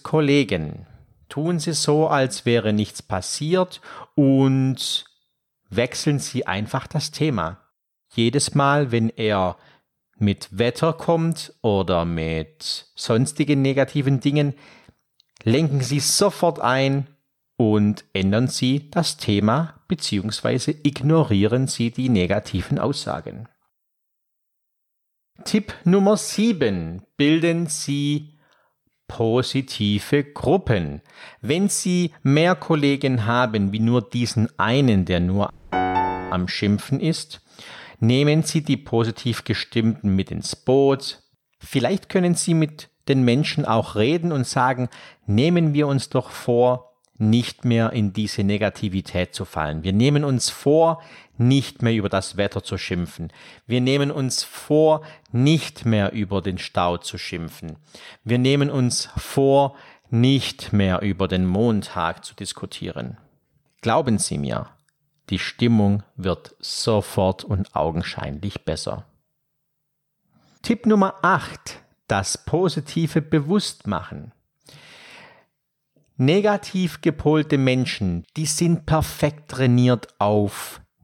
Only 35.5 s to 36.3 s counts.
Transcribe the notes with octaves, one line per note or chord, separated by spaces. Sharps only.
F#2 F#5
A5